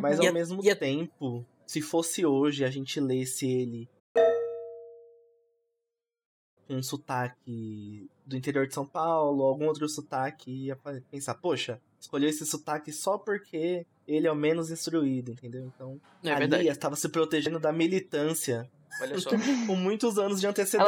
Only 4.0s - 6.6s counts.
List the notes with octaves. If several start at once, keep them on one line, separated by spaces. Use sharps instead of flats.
A#4 E5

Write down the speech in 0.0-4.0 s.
Mas E ao a- mesmo e a- tempo, se fosse hoje a gente lesse ele